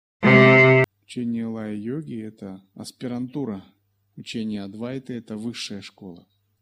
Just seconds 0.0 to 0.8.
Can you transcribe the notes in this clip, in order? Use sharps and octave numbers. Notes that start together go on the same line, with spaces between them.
C3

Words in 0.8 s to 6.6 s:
Учение лая-йоги– это аспирантура. Учение Адвайты– это высшая школа.